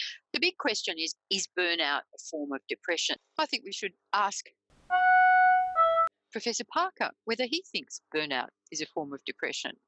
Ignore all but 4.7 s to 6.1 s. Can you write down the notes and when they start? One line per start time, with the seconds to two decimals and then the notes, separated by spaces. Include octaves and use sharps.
4.91 F#5
5.77 E5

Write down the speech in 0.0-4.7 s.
The big question is is burnout a form of depression? I think we should ask